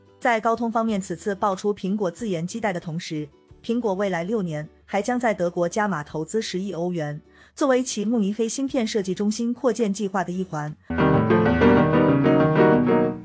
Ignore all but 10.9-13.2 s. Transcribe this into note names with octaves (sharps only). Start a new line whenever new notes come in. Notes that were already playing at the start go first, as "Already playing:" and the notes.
Already playing: E2
C3 D#3 G3
A2
F3 A3
E2
B2 G3 A#3 D4
D#3
G3 B3 D#4
C#3
F#3 A#3 D#4
D#3
G3 A#3 D#4 F#4
B2
F#3 A#3 D#4